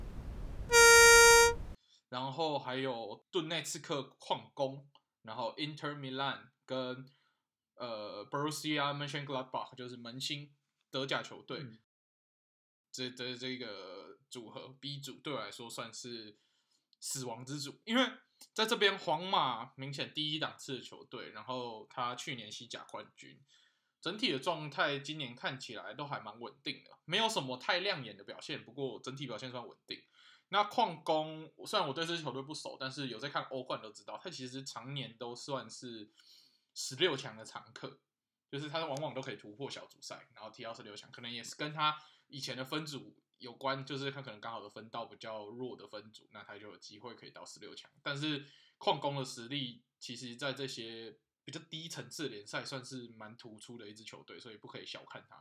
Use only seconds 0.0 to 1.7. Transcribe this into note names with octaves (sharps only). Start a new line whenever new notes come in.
A#4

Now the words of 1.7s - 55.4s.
然后还有顿内茨克矿工，然后 Inter Milan 跟 呃 Borussia Mönchengladbach 就是门兴 德甲球队，嗯、这这这个组合 B 组对我来说算是。死亡之组，因为在这边皇马明显第一档次的球队，然后他去年西甲冠军，整体的状态今年看起来都还蛮稳定的，没有什么太亮眼的表现，不过整体表现算稳定。那矿工虽然我对这支球队不熟，但是有在看欧冠都知道，他其实常年都算是十六强的常客，就是他往往都可以突破小组赛，然后踢到十六强，可能也是跟他以前的分组。有关就是他可能刚好的分到比较弱的分组，那他就有机会可以到十六强。但是矿工的实力，其实，在这些比较低层次联赛算是蛮突出的一支球队，所以不可以小看他。